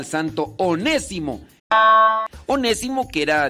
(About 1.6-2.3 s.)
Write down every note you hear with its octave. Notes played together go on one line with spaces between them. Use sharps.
A3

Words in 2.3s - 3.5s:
Onésimo que era